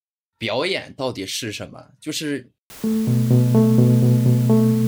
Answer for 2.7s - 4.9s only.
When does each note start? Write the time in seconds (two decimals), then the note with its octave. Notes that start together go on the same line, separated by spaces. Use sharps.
2.84 A3
3.07 B2
3.31 B2
3.55 A3
3.78 B2
4.02 B2
4.26 B2
4.50 A3